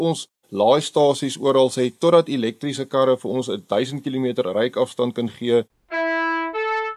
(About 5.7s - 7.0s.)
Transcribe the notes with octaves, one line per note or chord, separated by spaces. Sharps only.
E4
A4